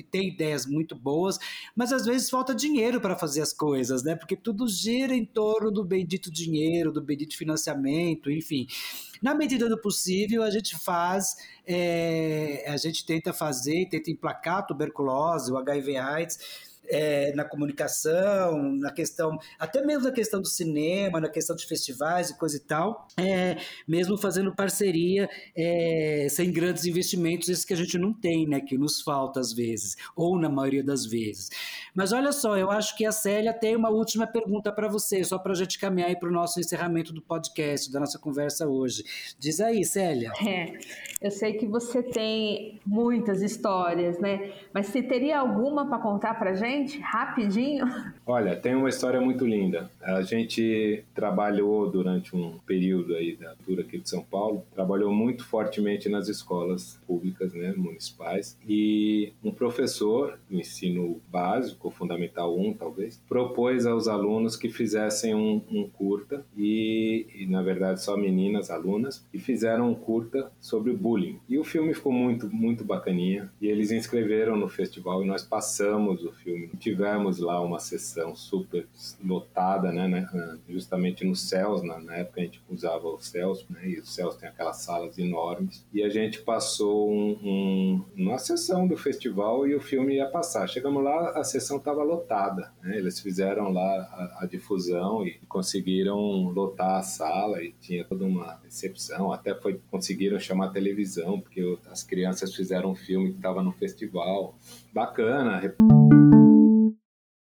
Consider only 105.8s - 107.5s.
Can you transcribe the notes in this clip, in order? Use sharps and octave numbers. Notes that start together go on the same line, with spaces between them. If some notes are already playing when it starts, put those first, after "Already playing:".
Already playing: A3
D3
D4
A3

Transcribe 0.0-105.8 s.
tem ideias muito boas, mas às vezes falta dinheiro para fazer as coisas, né? Porque tudo gira em torno do bendito dinheiro, do bendito financiamento, enfim. Na medida do possível, a gente faz, é, a gente tenta fazer, tenta emplacar a tuberculose, o HIV AIDS, é, na comunicação, na questão, até mesmo na questão do cinema, na questão de festivais e coisa e tal, é, mesmo fazendo parceria é, sem grandes investimentos, esses que a gente não tem, né, que nos falta às vezes, ou na maioria das vezes. Mas olha só, eu acho que a Célia tem uma última pergunta para você, só para a gente caminhar para o nosso encerramento do podcast, da nossa conversa hoje. Diz aí, Célia. É, eu sei que você tem muitas histórias, né? Mas você teria alguma para contar para gente? Rapidinho? Olha, tem uma história muito linda. A gente trabalhou durante um período aí da altura aqui de São Paulo, trabalhou muito fortemente nas escolas públicas, né, municipais, e um professor do ensino básico, fundamental 1 talvez, propôs aos alunos que fizessem um, um curta e, e, na verdade só meninas, alunas, e fizeram um curta sobre bullying. E o filme ficou muito, muito bacaninha, e eles inscreveram no festival e nós passamos o filme. Tivemos lá uma sessão super lotada, né, né justamente nos céus, na, na, época a gente usava os céus, né, e os céus tem aquelas salas enormes, e a gente passou um, um, uma sessão do festival e o filme ia passar. Chegamos lá, a sessão estava lotada, né, eles fizeram lá a, a difusão e conseguiram lotar a sala e tinha toda uma recepção, até foi conseguiram chamar a televisão, porque as crianças fizeram um filme que estava no festival bacana,